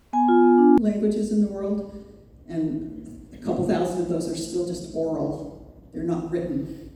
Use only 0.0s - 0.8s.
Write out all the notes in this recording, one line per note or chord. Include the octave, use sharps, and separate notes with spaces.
B3 G#5
F4
B3
D4